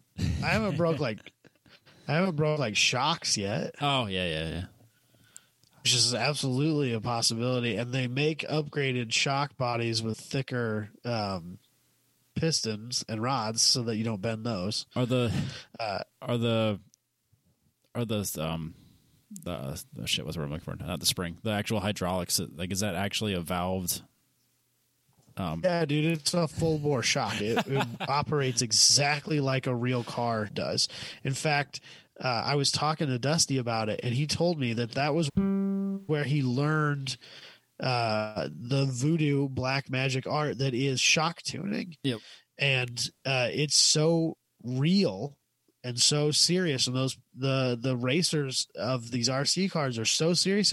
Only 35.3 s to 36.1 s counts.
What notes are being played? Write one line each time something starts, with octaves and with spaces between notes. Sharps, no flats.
G3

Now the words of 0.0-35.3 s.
I haven't broke like I haven't broke like shocks yet, Oh yeah, yeah, yeah. which is absolutely a possibility. And they make upgraded shock bodies with thicker um, pistons and rods so that you don't bend those. Are the Uh, are the are the um the, the shit what's the word I'm looking for? Not the spring. The actual hydraulics. Like, is that actually a valved? Um, Yeah, dude, it's a full bore shock. It, it operates exactly like a real car does. In fact, uh, I was talking to Dusty about it, and he told me that that was